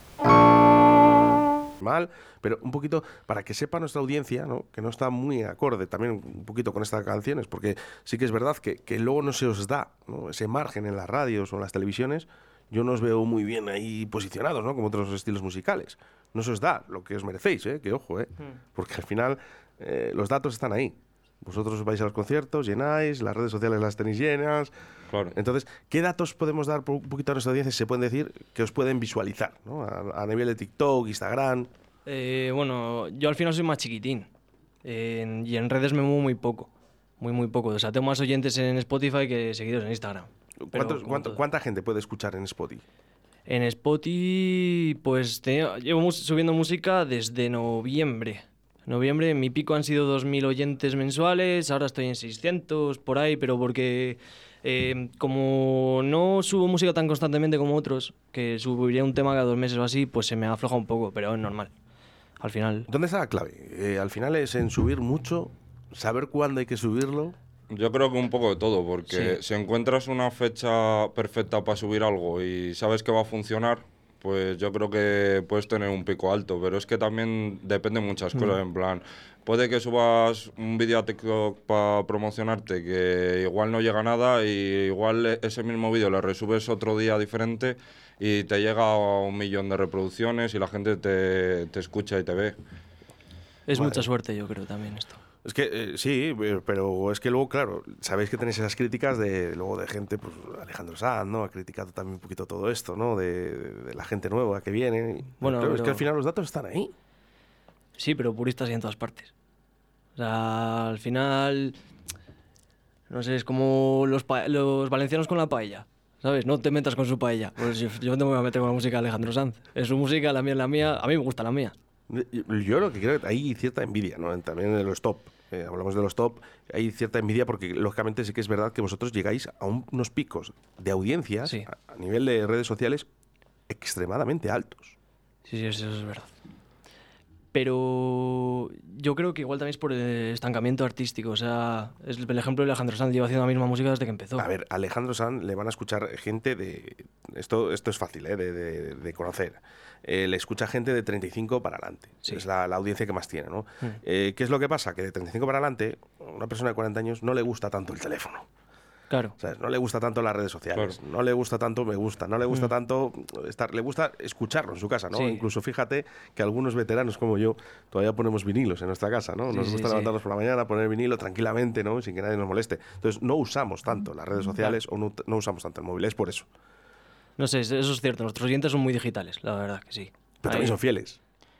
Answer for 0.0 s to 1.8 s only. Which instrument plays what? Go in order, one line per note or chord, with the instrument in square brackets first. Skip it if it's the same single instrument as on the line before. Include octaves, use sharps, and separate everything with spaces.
[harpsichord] A#1 C#6 [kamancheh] D4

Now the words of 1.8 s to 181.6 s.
mal, pero un poquito para que sepa nuestra audiencia, ¿no? que no está muy acorde también un poquito con estas canciones, porque sí que es verdad que, que luego no se os da ¿no? ese margen en las radios o en las televisiones. Yo no os veo muy bien ahí posicionados, ¿no? Como otros estilos musicales. No se os da lo que os merecéis, ¿eh? Que ojo, ¿eh? Porque al final eh, los datos están ahí. Vosotros vais a los conciertos, llenáis, las redes sociales las tenéis llenas. Claro. Entonces, ¿qué datos podemos dar por un poquito a nuestra audiencia, si se pueden decir, que os pueden visualizar? ¿no? A, a nivel de TikTok, Instagram. Eh, bueno, yo al final soy más chiquitín. Y en redes me muevo muy poco. Muy, muy poco. O sea, tengo más oyentes en Spotify que seguidores en Instagram. Pero ¿Cuántos- como cuánto- todo. ¿Cuánta gente puede escuchar en Spotify? En Spotify, pues te- llevo mus- subiendo música desde noviembre. Noviembre mi pico han sido 2.000 oyentes mensuales, ahora estoy en 600 por ahí, pero porque eh, como no subo música tan constantemente como otros, que subiría un tema cada dos meses o así, pues se me afloja un poco, pero es normal. Al final, ¿Dónde está la clave? Eh, al final es en subir mucho, saber cuándo hay que subirlo. Yo creo que un poco de todo, porque Sí. si encuentras una fecha perfecta para subir algo y sabes que va a funcionar, pues yo creo que puedes tener un pico alto, pero es que también depende de muchas cosas, en plan, puede que subas un vídeo a TikTok para promocionarte que igual no llega a nada y igual e- ese mismo vídeo lo resubes otro día diferente y te llega a un millón de reproducciones y la gente te, te escucha y te ve. es Vale. mucha suerte yo creo también esto. Es que eh, sí, eh, pero es que luego, claro, sabéis que tenéis esas críticas de luego de gente, pues Alejandro Sanz, ¿no? Ha criticado también un poquito todo esto, ¿no? De, de la gente nueva que viene. Bueno, Claro, es que pero- al final los datos están ahí. Sí, pero puristas hay en todas partes. O sea, al final, no sé, es como los, los valencianos con la paella. ¿Sabes? No te metas con su paella. Pues yo, yo no me voy a meter con la música de Alejandro Sanz. Es su música, la mía es la mía. A mí me gusta la mía. Yo lo que creo que hay cierta envidia, ¿no? También en los top. eh, hablamos de los top, hay cierta envidia porque lógicamente sí que es verdad que vosotros llegáis a un- unos picos de audiencias Sí. a, a nivel de redes sociales extremadamente altos. Sí, sí, eso es verdad. Pero yo creo que igual también es por el estancamiento artístico. O sea, es el ejemplo de Alejandro Sanz lleva haciendo la misma música desde que empezó. A ver, Alejandro Sanz le van a escuchar gente de. Esto, esto es fácil ¿eh? de, de- de conocer. Eh, le escucha gente de 35 para adelante. Sí. Es la, la audiencia que más tiene, ¿no? Mm. Eh, ¿Qué es lo que pasa? Que de 35 para adelante, a una persona de 40 años no le gusta tanto el teléfono. Claro. No le gusta tanto las redes sociales, Claro. no le gusta tanto me gusta, no le Mm. gusta tanto estar, le gusta escucharlo en su casa, ¿no? Sí. Incluso fíjate que algunos veteranos como yo todavía ponemos vinilos en nuestra casa, ¿no? Sí, Nos sí, gusta sí. levantarnos por la mañana, poner vinilo tranquilamente, ¿no? Sin que nadie nos moleste. Entonces no usamos tanto las Mm. redes sociales o no, no usamos tanto el móvil, es por eso. No sé, eso es cierto. Nuestros oyentes son muy digitales, la verdad que sí. Pero también son fieles,